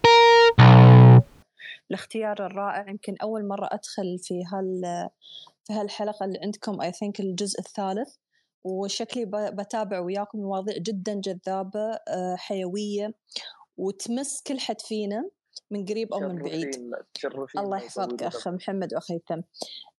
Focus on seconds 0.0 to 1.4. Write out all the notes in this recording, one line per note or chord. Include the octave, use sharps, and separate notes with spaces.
A#4
B1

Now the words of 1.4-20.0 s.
الاختيار الرائع. يمكن أول مرة أدخل في هال في هالحلقة اللي عندكم I think الجزء الثالث. وشكلي بتابع وياكم مواضيع جدا جذابة حيوية وتمس كل حد فينا من قريب أو من بعيد. الله يحفظك أخ محمد وأخ هيثم